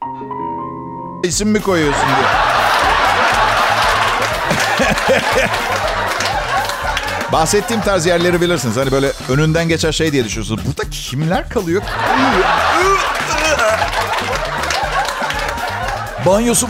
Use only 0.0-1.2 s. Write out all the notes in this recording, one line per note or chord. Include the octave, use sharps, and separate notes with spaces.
C3 A#5
G#3
B5
E2
C3 C6
F3
F3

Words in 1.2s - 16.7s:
isim mi koyuyorsun diye. Bahsettiğim tarz yerleri bilirsiniz. Hani böyle önünden geçen şey diye düşünüyorsunuz. Burada kimler kalıyor? Banyosu